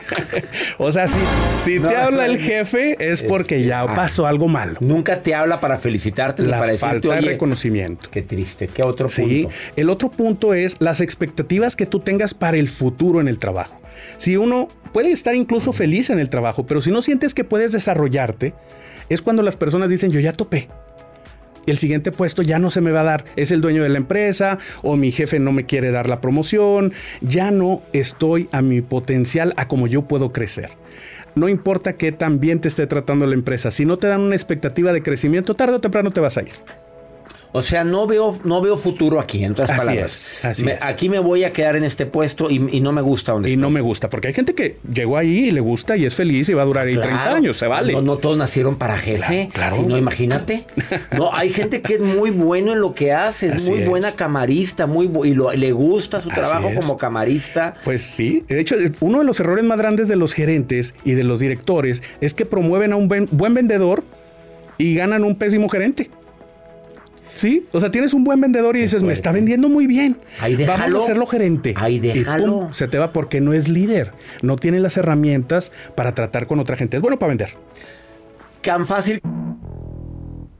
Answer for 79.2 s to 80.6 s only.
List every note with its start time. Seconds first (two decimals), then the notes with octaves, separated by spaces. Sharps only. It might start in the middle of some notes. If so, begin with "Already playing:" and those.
79.24 E3 F3 A#3
79.63 E1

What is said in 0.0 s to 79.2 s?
o sea, si, si te habla el jefe es porque ya ah. pasó algo malo. Nunca te habla para felicitarte La para falta de reconocimiento. Qué triste. ¿Qué otro punto? Sí, el otro punto es las expectativas que tú tengas para el futuro en el trabajo. Si uno puede estar incluso feliz en el trabajo, pero si no sientes que puedes desarrollarte, es cuando las personas dicen, yo ya topé. El siguiente puesto ya no se me va a dar, es el dueño de la empresa o mi jefe no me quiere dar la promoción, ya no estoy a mi potencial, a como yo puedo crecer. No importa qué tan te esté tratando la empresa, si no te dan una expectativa de crecimiento, tarde o temprano te vas a ir. O sea, no veo, no veo futuro aquí, en otras palabras. Aquí me voy a quedar en este puesto y, no me gusta donde Y no me gusta, porque hay gente que llegó ahí y le gusta y es feliz y va a durar ahí 30 años, se vale. No, no todos nacieron para jefe. Claro. Si no, imagínate. No, hay gente que es muy bueno en lo que hace, es muy buena camarista, muy y le gusta su trabajo como camarista. Pues sí. De hecho, uno de los errores más grandes de los gerentes y de los directores es que promueven a un buen vendedor y ganan un pésimo gerente. Sí, o sea, tienes un buen vendedor y dices, me está vendiendo muy bien. Ahí déjalo. Vamos a hacerlo gerente. Ahí déjalo. se te va porque no es líder. No tiene las herramientas para tratar con otra gente. Es bueno para vender. Tan fácil